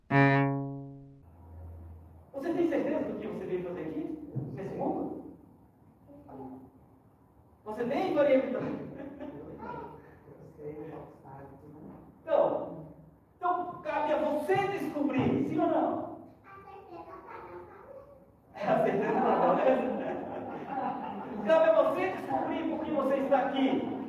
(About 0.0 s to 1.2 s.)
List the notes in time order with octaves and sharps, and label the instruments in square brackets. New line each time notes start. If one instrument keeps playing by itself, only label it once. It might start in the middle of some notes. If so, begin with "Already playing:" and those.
[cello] C#3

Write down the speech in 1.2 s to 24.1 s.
Você tem certeza do que você veio fazer aqui? Nesse mundo? Você nem orienta. Então, então, cabe a você descobrir, sim ou não? É a certeza da Cabe a você descobrir por que você está aqui.